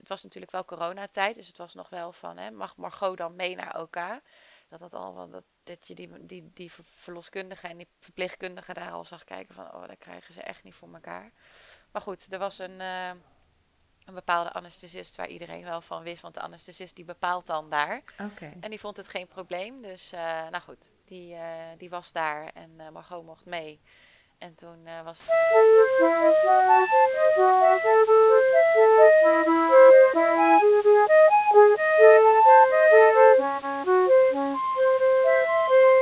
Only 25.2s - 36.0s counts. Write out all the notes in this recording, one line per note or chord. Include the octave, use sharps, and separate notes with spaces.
E5
A4
C5
E4
D#5
F#4
A5
C5
D#5
F#4
E5
A4
A4
C5
E5
A4
D#5
E4
E4
C5
D#5
E4
G#5
G#4
G#4
D#5
G#5
G#4
D#5
A4
A5
C5
D#5
A4
C5
C#4
C#4
F#4
C5
C#4
C6
C5
C5
E5
C6
C5